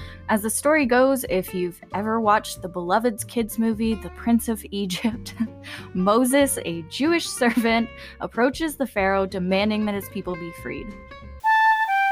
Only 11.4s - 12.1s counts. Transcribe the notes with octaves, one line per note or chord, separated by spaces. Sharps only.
A5
G5